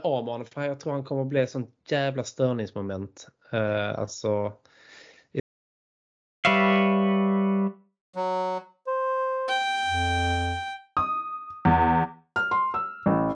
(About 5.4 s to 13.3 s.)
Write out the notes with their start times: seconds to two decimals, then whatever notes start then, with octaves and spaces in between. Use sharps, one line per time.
6.45 G3 B4 C#5 E5 F5
8.15 F#3
8.87 C5
9.48 G5
9.84 F2
10.97 D#6
11.65 E2
12.36 F6
12.51 C6
12.74 E6
13.06 A1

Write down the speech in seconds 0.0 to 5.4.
av med honom för jag tror han kommer att bli ett sånt jävla störningsmoment. Uh, alltså i